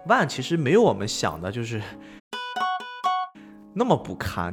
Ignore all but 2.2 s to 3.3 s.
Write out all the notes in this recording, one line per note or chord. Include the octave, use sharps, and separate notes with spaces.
B4
F#5 C#6
B4
F#5 C#6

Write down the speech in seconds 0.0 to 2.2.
万其实没有我们想的，就是